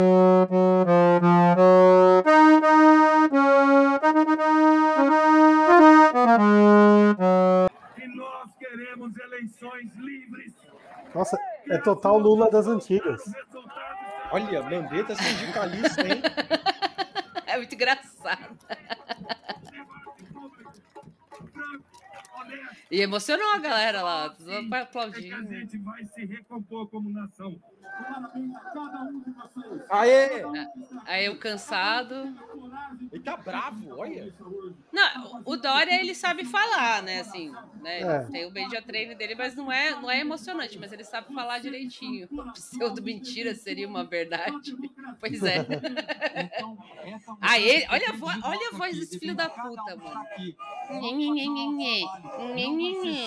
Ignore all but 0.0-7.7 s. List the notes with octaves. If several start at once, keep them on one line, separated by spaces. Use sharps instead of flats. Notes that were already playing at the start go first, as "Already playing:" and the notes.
Already playing: F#3
F#3
F3
F3
F#3
D#4
D#4
C#4
D#4
D#4
D#4
D#4
C#4
D#4
F4
D#4
B3
A#3
G#3
F#3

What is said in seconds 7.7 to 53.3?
que nós queremos eleições livres. Nossa, é total Lula das antigas. Olha, Mandetta sindicalista, hein? É muito engraçado. E emocionou a galera lá. Todo mundo É que a aplaudindo. gente vai se recompor como nação. Parabéns a cada um de vocês. Aê! Aí o cansado. Ele tá bravo, olha. Não, o Dória ele sabe falar, né? Assim, né? É. Tem o media treino dele, mas não é, não é emocionante, mas ele sabe falar direitinho. Pseudo mentira seria uma verdade. Pois é. Ah, ele, olha, a voz, olha a voz desse filho da puta, mano. Nhe, nhe, nhe, nhe, Nhe, nhe, nhe.